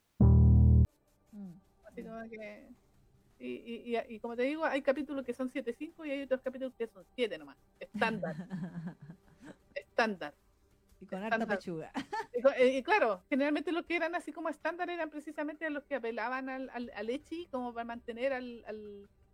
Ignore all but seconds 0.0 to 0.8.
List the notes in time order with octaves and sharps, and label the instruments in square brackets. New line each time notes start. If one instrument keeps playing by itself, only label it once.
[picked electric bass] D#2 A#2 G3